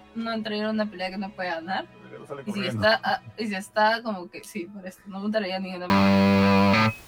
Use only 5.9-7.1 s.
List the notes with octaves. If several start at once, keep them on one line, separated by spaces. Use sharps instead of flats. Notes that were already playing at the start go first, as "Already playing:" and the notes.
Already playing: G2
A2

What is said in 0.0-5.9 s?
no entraría en una pelea que no puede ganar. el gato sale Y si corriendo. está, ah, y si está como que, sí, por esto, no entraría ni en una